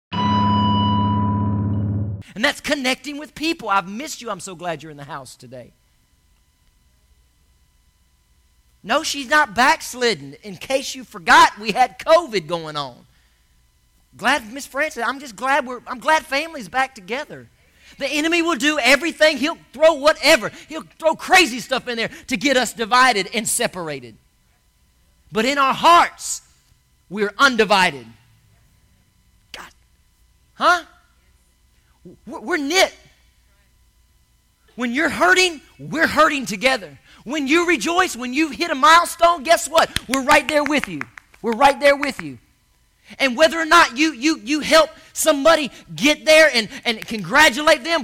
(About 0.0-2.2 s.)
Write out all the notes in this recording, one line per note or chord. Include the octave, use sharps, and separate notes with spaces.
F2 G#2 B5